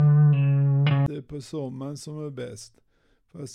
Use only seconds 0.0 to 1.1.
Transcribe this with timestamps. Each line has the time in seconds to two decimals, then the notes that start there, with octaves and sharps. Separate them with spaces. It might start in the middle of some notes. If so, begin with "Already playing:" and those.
Already playing: D3
0.33 C#3
0.86 D3
0.91 C#3